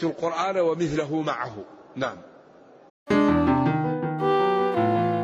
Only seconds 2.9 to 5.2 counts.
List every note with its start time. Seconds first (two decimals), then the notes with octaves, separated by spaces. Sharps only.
3.10 G#3 D4
3.28 E2
3.47 C3
3.66 D#3
3.84 B3
4.02 D#3
4.21 B3 G4
4.39 F#3
4.58 B3
4.77 A2 F4
4.95 E3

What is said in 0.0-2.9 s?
القرآن ومثله معه. نعم.